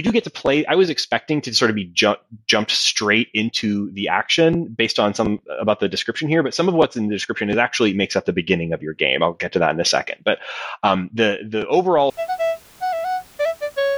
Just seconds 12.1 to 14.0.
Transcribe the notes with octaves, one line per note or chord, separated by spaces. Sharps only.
E5
F#5
E5
F#5
E5
F#5
D5
E5
D5
C#5